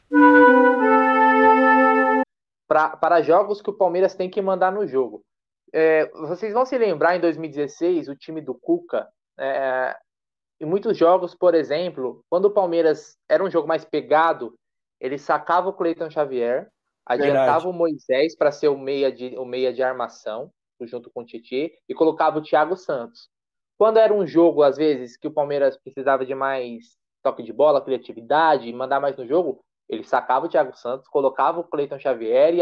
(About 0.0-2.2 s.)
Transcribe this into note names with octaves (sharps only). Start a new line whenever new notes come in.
D4 B4
C4
C4 A4
A4